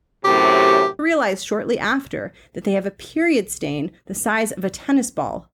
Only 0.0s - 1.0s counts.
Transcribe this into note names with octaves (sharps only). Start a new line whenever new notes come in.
F#2 A2 C3 G4